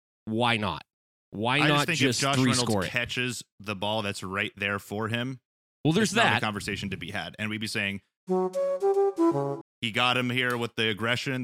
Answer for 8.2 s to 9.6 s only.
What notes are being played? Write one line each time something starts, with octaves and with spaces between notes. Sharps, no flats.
F#3
C#5
G4
G4
E4
C#3